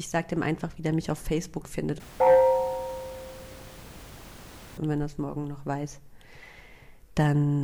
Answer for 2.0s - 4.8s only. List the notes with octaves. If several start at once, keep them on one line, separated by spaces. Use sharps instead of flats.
C5 F#5 A5 A#5